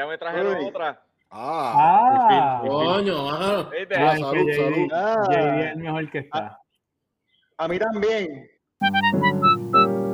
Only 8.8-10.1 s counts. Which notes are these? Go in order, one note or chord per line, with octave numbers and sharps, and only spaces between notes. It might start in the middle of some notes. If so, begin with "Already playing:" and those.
G2 G5
G5
A#5
D3 F#3 C#4
B5
A#2 E6
G3 A#3 C#4 G4 E6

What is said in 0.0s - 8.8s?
me trajeron Uy. otra. Ah, Ah, Coño. Ah, Ay, salud, que salud. Ah. JD es el mejor que está. A mí también.